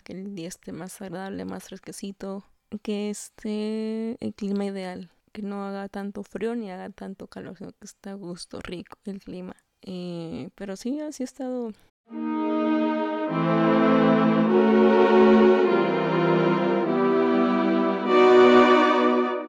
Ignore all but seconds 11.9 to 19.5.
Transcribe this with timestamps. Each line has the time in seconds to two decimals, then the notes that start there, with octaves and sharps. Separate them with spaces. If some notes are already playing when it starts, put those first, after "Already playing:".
12.10 A#3 D#4 G#4
13.29 E3 A3 C4 E4
14.49 A3 C#4 F#4 A#4
15.68 E3 G3 C4 F4 A#4
16.88 G3 B3 E4 G4
18.07 B3 D#4 F#4 B4 D5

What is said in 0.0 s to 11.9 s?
que el día esté más agradable, más fresquecito, que esté el clima ideal, que no haga tanto frío ni haga tanto calor, sino que esté a gusto, rico el clima. Eh, pero sí, así ha estado.